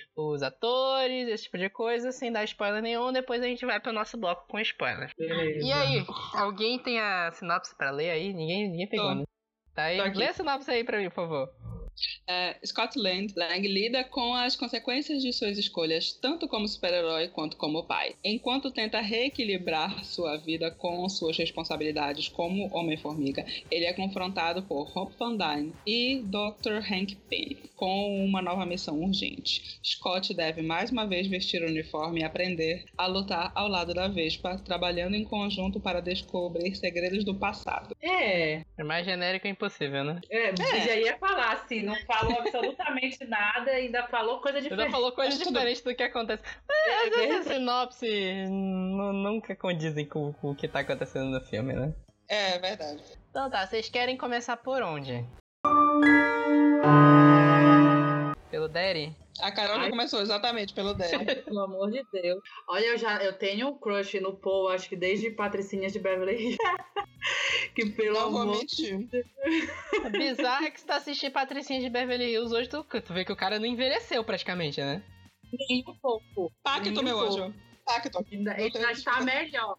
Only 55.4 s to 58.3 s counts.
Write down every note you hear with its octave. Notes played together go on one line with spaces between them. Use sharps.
D4 D6
A#4 G#6 B6
D3 E3 D#5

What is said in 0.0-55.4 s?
os atores, esse tipo de coisa, sem dar spoiler nenhum. Depois a gente vai pro nosso bloco com spoilers. Beleza. E aí, alguém tem a sinopse pra ler aí? Ninguém, ninguém pegou, né? Tá aí? Lê a sinopse aí pra mim, por favor. É, Scott Lang, Lang lida com as consequências de suas escolhas, tanto como super-herói quanto como pai. Enquanto tenta reequilibrar sua vida com suas responsabilidades como Homem-Formiga, ele é confrontado por Hope Van Dyne e Dr. Hank Pym com uma nova missão urgente. Scott deve mais uma vez vestir o uniforme e aprender a lutar ao lado da Vespa, trabalhando em conjunto para descobrir segredos do passado. É, É mais genérico impossível, né? é, você já ia falar assim, não falou absolutamente nada, ainda falou coisa diferente. falou coisas Mas tudo- diferentes do que acontece. Mas às vezes a sinopse nu- nunca condizem com, com o que tá acontecendo no filme, né? É verdade. Então tá, vocês querem começar por onde?